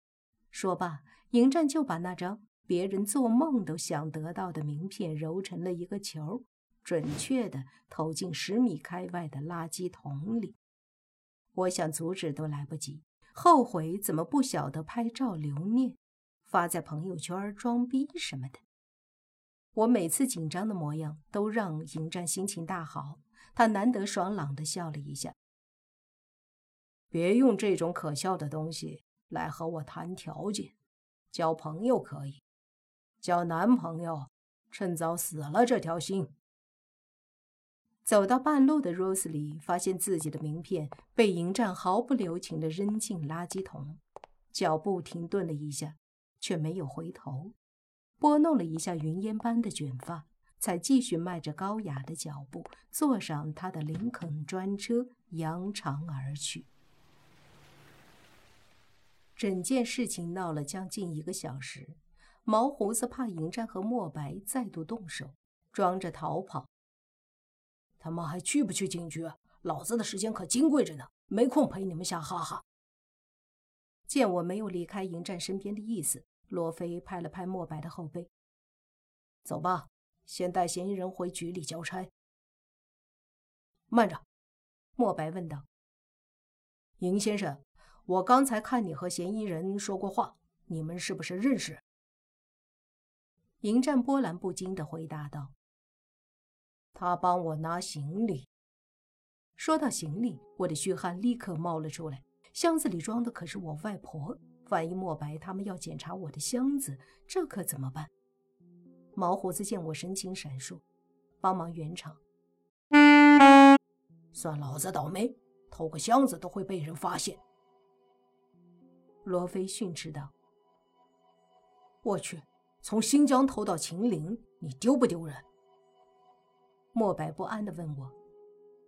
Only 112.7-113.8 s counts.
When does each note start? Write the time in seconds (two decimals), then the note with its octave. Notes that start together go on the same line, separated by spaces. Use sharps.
112.93 D4
113.40 C#4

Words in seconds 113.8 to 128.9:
算老子倒霉，偷个箱子都会被人发现。罗非训斥道：“我去，从新疆偷到秦岭，你丢不丢人？”莫白不安地问我